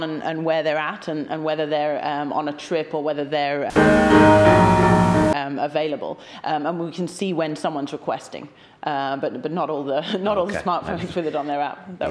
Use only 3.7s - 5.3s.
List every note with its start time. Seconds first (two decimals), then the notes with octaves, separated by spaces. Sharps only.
3.76 D#2 D#3 G#3
4.10 G#2 D#3 G#3 D#4
4.45 A#1 G#2 F#3
4.79 A#1 G#2 F#3
5.14 D#3 G#3 D#4